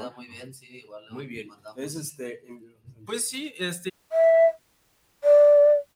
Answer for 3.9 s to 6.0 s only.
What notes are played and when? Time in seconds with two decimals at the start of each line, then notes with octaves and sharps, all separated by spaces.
4.12 E5
5.24 D5